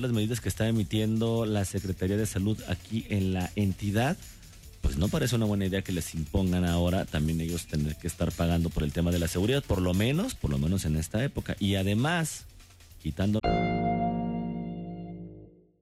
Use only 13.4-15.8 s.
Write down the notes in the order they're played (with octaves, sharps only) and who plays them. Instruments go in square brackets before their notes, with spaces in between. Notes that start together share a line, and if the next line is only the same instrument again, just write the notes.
[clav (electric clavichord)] G#1 [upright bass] E3 F3 [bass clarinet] A#3 [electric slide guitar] F5